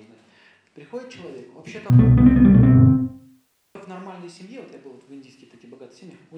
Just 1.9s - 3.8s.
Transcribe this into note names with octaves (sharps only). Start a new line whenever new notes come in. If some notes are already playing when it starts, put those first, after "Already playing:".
Already playing: B2
C2 A3
C2 B3
C4
C2 B3
G3
B2 A3
C4
G1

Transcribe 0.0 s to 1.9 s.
знать. Приходит человек, вообще-то